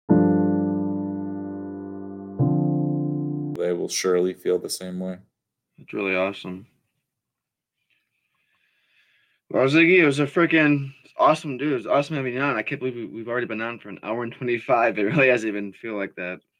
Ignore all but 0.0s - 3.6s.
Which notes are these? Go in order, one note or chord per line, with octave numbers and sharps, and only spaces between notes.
G2 F3 D4 F4 A4
D3 F3 C4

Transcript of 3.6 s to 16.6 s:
they will surely feel the same way. It's really awesome. Well, Ziggy, it was a freaking awesome dude. It was awesome having you on. I can't believe we, have already been on for an hour and 25. It really doesn't even feel like that